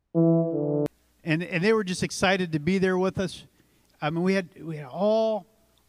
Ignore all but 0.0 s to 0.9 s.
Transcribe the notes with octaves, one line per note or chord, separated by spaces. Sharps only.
E3
D3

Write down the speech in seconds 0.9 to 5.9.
And, and they were just excited to be there with us. I mean, we had, we had all,